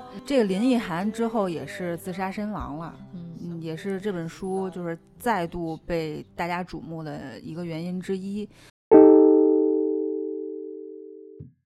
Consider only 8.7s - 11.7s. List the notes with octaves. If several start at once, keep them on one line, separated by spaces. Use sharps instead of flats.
D#4 G4 A4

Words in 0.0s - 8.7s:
这个林奕涵之后也是自杀身亡了。嗯，嗯，也是这本书就是再度被大家瞩目的一个原因之一。